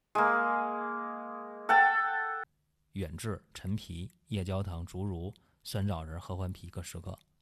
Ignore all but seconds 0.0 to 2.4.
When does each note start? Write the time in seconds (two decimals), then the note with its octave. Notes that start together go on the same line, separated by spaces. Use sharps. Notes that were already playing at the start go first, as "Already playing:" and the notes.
0.15 G#3 A#3
1.69 A4 F#5 G5 A5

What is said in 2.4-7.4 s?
远志、陈皮、夜交藤、竹茹、酸枣仁、合欢皮各十克，